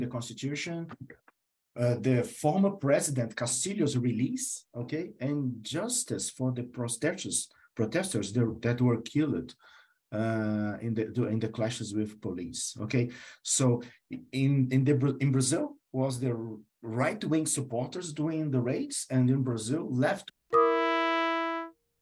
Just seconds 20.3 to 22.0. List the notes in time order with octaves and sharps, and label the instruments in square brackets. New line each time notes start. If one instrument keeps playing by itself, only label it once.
[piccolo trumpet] E4 [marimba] A#4 D6 D#6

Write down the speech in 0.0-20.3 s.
the constitution. Uh, the former president Castillo's release, okay, and justice for the protesters protesters that were killed uh, in the in the clashes with police. Okay, so in in the in Brazil was the right wing supporters doing the raids, and in Brazil, left